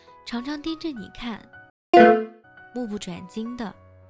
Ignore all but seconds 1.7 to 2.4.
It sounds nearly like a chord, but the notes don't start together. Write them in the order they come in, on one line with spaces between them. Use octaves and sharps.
F4 B3 A3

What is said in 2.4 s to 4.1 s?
目不转睛的。